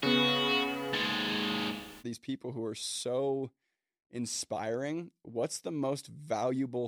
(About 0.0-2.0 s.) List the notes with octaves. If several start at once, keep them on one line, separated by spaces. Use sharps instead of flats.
C#3 B3 F#4
D#2 G#3 A6